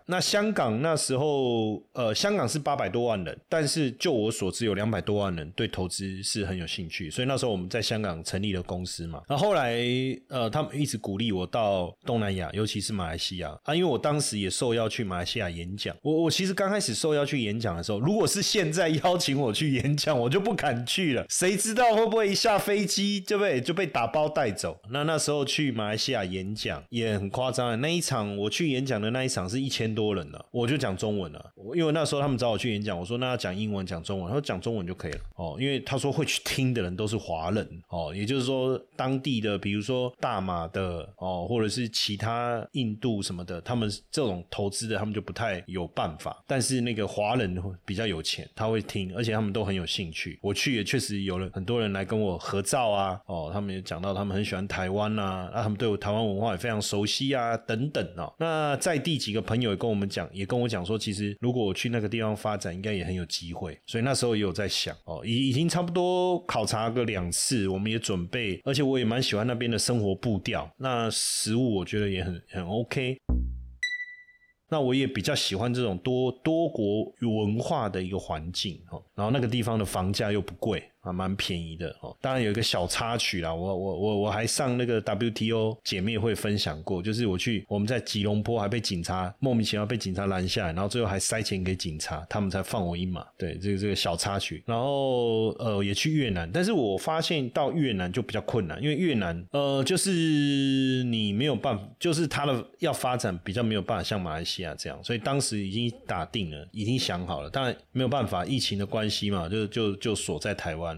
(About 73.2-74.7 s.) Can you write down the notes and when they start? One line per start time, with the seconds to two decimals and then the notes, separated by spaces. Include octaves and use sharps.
73.29 B1
73.83 B6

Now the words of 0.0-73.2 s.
那香港那时候，呃，香港是八百多万人，但是就我所知，有两百多万人对投资是很有兴趣，所以那时候我们在香港成立了公司嘛。那后来，呃，他们一直鼓励我到东南亚，尤其是马来西亚啊，因为我当时也受邀去马来西亚演讲。我我其实刚开始受邀去演讲的时候，如果是现在邀请我去演讲，我就不敢去了。谁知道会不会一下飞机就被就被打包带走？那那时候去马来西亚演讲也很夸张啊。那一场我去演讲的那一场是一千多人了，我就讲中文了。因为那时候他们找我去演讲，我说那要讲英文讲中文，他说讲中文就可以了。哦，因为他说会去听的人都是华人哦，也就是说当地的，比如说大马的哦，或者是其他印度什么的，他们这种投资的，他们就不太有。办法，但是那个华人比较有钱，他会听，而且他们都很有兴趣。我去也确实有了很多人来跟我合照啊，哦，他们也讲到他们很喜欢台湾呐，那他们对我台湾文化也非常熟悉啊，等等哦。那在地几个朋友也跟我们讲，也跟我讲说，其实如果我去那个地方发展，应该也很有机会。所以那时候也有在想哦，已已经差不多考察个两次，我们也准备，而且我也蛮喜欢那边的生活步调，那食物我觉得也很很 OK。